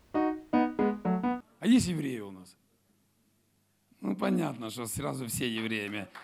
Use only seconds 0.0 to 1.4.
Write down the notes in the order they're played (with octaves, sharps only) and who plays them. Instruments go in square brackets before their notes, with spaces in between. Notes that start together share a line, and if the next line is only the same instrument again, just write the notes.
[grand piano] D#4 F#4
B3 D#4
G#3 B3
F#3 A3
B3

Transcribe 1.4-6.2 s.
А есть евреи у нас? Ну, понятно, что сразу все евреями.